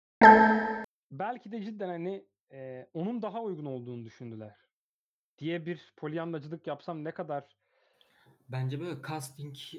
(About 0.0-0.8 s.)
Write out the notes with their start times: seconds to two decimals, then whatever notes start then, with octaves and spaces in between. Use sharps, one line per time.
0.21 A3 A4 G6